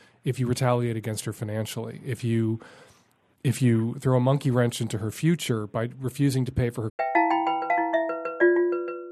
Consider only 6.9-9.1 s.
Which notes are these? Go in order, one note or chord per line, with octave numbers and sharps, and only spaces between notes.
B4 E5 G5
E4 F5 A5
E4 G5 B5
B4 G5 B5
B4
F5 A5
E4
E4 E5
B4
B4
F4 D5
F4
B4
B4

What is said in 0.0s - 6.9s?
if you retaliate against her financially. If you if you throw a monkey wrench into her future by refusing to pay for her